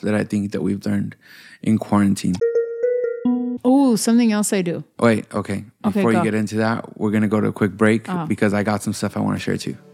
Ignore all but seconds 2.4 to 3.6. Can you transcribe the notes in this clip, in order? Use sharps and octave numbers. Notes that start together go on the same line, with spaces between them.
A#4
A#4
B4
A#4
B3